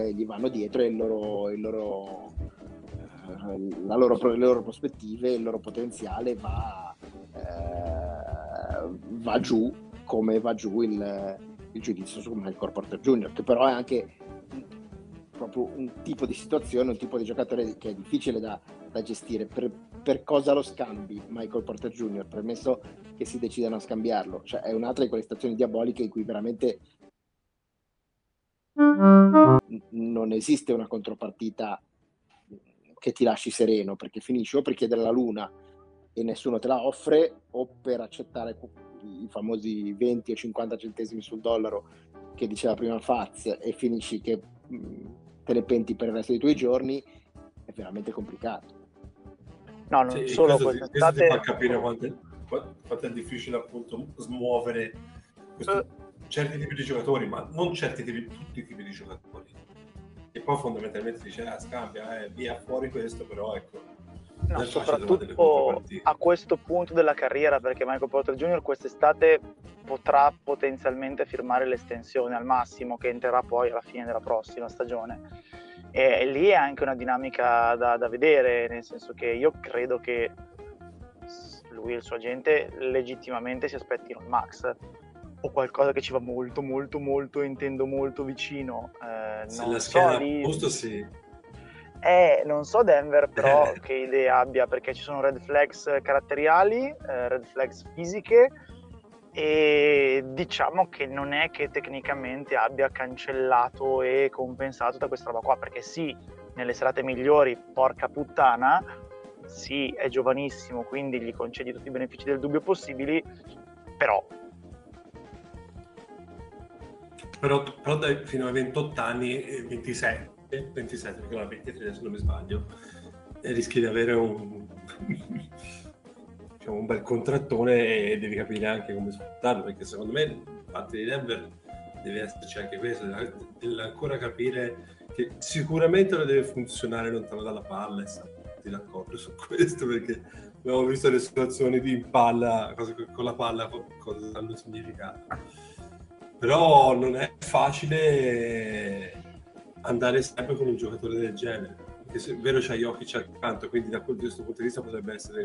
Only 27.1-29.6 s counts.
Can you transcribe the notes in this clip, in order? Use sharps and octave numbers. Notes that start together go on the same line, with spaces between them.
D4
G3
D#4
C3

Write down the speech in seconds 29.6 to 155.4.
non esiste una contropartita che ti lasci sereno, perché finisci o per chiedere la luna e nessuno te la offre, o per accettare i famosi 20 o 50 centesimi sul dollaro che diceva prima Faz e finisci che mm, te ne penti per il resto dei tuoi giorni, veramente complicato. No, non sì, solo questo, questo state... ti fa capire quanto è, quanto è, difficile appunto smuovere questo, uh. certi tipi di giocatori, ma non certi tipi, tutti i tipi di giocatori. E poi fondamentalmente dice, ah, scambia, eh, via fuori questo, però ecco, No, soprattutto a questo punto della carriera, perché Michael Porter Jr. quest'estate potrà potenzialmente firmare l'estensione al massimo, che entrerà poi alla fine della prossima stagione. E, lì è anche una dinamica da, da vedere, nel senso che io credo che lui e il suo agente legittimamente si aspettino il max. O qualcosa che ci va molto molto molto intendo molto vicino eh, se la so, lì... posto sì. Eh, non so Denver però che idee abbia perché ci sono red flags caratteriali, eh, red flags fisiche e diciamo che non è che tecnicamente abbia cancellato e compensato da questa roba qua perché sì, nelle serate migliori, porca puttana, sì, è giovanissimo, quindi gli concedi tutti i benefici del dubbio possibili, però... Però, però dai, fino ai 28 anni, 26, 27 perché la 23 se non mi sbaglio rischi di avere un, diciamo, un bel contrattone e devi capire anche come sfruttarlo perché secondo me parte di Denver deve esserci anche questo deve ancora capire che sicuramente non deve funzionare lontano dalla palla e stati d'accordo su questo perché abbiamo visto le situazioni di palla con la palla cosa hanno significato però non è facile andare sempre con un giocatore del genere. Perché se è vero c'ha Jokic accanto, quindi da questo punto di vista potrebbe essere